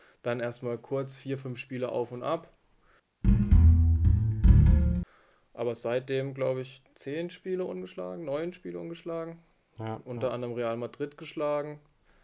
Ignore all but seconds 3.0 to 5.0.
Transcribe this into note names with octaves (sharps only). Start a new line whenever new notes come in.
A#2 G#3
E2
A2
D2 A2
F3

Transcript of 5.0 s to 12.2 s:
Aber seitdem, glaube ich, zehn Spiele ungeschlagen, neun Spiele ungeschlagen. Ja, Unter ja. anderem Real Madrid geschlagen.